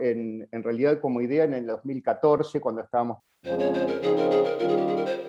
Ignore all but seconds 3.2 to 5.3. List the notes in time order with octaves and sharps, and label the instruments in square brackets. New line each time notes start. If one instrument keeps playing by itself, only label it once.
[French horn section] F2 C#3 F3 G#3 C4 [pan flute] C5
[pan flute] C#5
C5
A#4
[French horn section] C#3 F3 C4 D#4 [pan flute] G#4
[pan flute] A#4
G#4
A#4
[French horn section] D#3 G3 C#4 F4 [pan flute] A#4
[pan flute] G#4
G4
G#4
A#4
C5